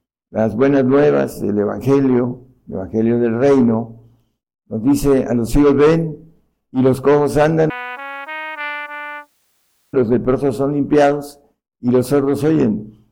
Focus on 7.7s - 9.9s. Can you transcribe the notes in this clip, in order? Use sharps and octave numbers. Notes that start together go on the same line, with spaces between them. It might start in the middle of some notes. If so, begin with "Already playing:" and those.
Already playing: B3
C#4
D#4
D4
D4